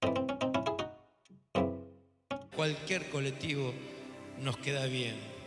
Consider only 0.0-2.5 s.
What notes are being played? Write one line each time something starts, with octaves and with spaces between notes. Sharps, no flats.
A2 E3 C4 D#4
C4
C#4
C4 D#4
C#4 E4
E4 G#4
D#4 F#4
F#2 C#3 E3 C4
C#4